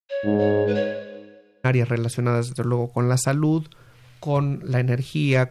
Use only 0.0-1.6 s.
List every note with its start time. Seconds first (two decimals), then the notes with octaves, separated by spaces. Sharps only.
0.10 C#5
0.24 G#2
0.38 C#5
0.67 B4
0.75 C#5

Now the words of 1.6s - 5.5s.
áreas relacionadas desde luego con la salud, con la energía,